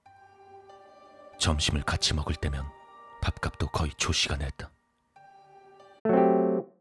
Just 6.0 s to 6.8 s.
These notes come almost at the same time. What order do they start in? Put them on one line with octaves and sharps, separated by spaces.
A3 F#3 C4 G4